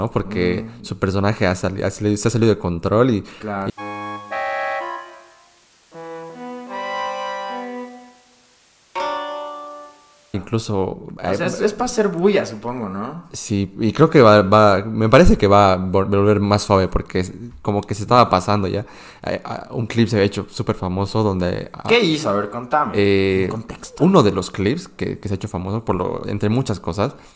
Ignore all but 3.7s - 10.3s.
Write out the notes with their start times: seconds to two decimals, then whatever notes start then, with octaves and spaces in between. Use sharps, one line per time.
3.78 G#2 G#5 C#6
4.31 C#5 D#5 E5 G5 G#5
4.81 F4 B5
5.93 E3
6.33 B3
6.70 G3 C5 G5 B5
7.49 B3
8.95 F#3 G3 D4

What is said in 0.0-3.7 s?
¿no? Porque su personaje ha sali- ha salido- se ha salido de control y Claro.